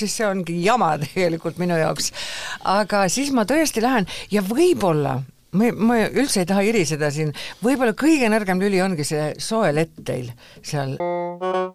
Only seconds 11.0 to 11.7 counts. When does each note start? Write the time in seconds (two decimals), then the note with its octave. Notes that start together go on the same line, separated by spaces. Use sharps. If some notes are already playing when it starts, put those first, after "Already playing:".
Already playing: F3
11.41 F#3
11.54 F#3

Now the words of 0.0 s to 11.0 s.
siis see ongi jama tegelikult minu jaoks. aga siis ma tõesti lähen ja võib-olla ma, ma üldse ei taha iriseda siin, võib-olla kõige nõrgem lüli ongi see soe lett teil seal,